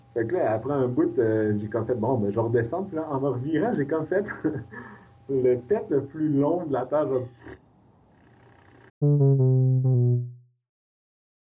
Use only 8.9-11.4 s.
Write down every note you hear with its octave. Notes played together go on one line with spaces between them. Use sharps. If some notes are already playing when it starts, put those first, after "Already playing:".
D3
C#3
C3
C3
B2